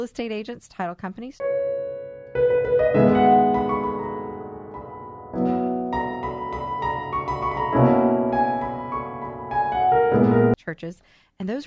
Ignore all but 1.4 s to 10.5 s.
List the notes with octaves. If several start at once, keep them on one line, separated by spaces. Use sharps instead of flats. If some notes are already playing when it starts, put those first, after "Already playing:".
Already playing: B4 C#5
B4
B4
B4
D#5
D#3 G#3 B3 E5
F#5
B5
C#6
B5
A#5
B5
F#3 B3 E4
A#5
B5
B5
A#5
C#6
B5
C#6
B5
A#5
B2 A#3 C#4 E4
G#5
B5
C#6
B5
G#5
F#5
A#4
A#2 G#3 B3 E4 B4
A#4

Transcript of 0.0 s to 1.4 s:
estate agents, title companies,